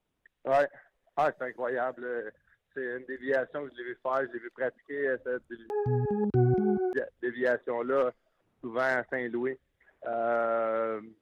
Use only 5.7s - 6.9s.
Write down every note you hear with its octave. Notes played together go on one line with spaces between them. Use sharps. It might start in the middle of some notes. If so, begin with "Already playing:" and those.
Already playing: G#4
B2
G#3
B2 F#4
G#3